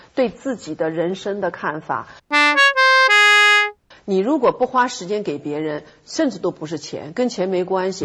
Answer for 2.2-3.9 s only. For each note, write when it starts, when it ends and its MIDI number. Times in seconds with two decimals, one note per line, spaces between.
2.33 2.51 62
2.56 2.68 73
2.76 3.06 72
3.09 3.65 68